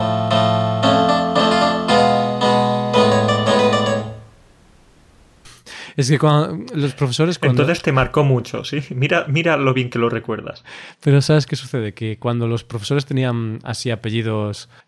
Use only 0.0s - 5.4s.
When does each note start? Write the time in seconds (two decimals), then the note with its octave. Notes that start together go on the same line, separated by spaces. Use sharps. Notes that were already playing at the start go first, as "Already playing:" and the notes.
Already playing: A2 F3 A3
0.31 A2 F3 A3
0.83 F2 F3 A3 C#4
1.09 D4
1.36 F2 F3 A3 D4
1.51 F4
1.62 D4
1.89 B2 G#3 B3 F4
2.41 B2 G#3 B3
2.94 A2 G#3 B3 B4
3.12 C#5
3.28 D5
3.46 A2 G#3 B3 C#5
3.59 B4
3.73 D5
3.86 C#5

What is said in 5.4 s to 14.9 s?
es que cuando los profesores cuando... Entonces te marcó mucho, ¿sí? Mira, mira lo bien que lo recuerdas. Pero ¿sabes qué sucede? Que cuando los profesores tenían así apellidos